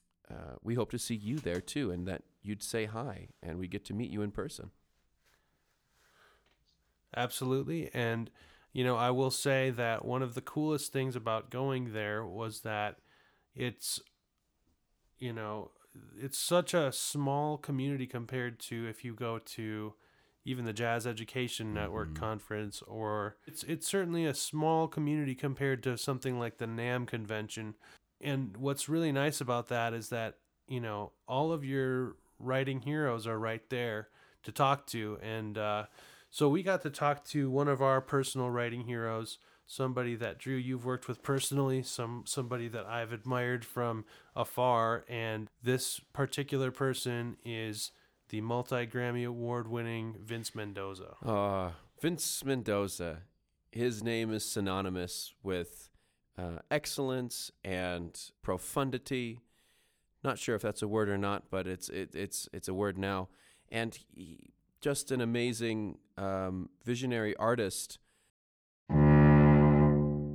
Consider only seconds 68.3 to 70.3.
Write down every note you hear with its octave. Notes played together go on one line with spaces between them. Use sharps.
D2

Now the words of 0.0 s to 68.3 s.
uh, we hope to see you there too, and that you'd say hi, and we get to meet you in person. Absolutely. And, you know, I will say that one of the coolest things about going there was that it's, you know, it's such a small community compared to if you go to even the Jazz Education Network mm-hmm. conference or it's it's certainly a small community compared to something like the NAMM convention. And what's really nice about that is that, you know, all of your writing heroes are right there to talk to and uh, so we got to talk to one of our personal writing heroes, somebody that Drew you've worked with personally, some somebody that I've admired from afar, and this particular person is the multi Grammy award winning Vince Mendoza. Uh, Vince Mendoza. His name is synonymous with uh, excellence and profundity. Not sure if that's a word or not, but it's it, it's it's a word now. And he, just an amazing um, visionary artist